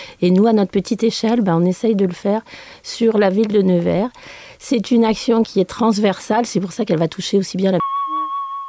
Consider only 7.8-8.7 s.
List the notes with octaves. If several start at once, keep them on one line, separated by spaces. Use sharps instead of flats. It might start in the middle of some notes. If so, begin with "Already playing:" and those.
Already playing: C#6
D#4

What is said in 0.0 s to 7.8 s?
Et nous, à notre petite échelle, ben, on essaye de le faire sur la ville de Nevers. C'est une action qui est transversale, c'est pour ça qu'elle va toucher aussi bien la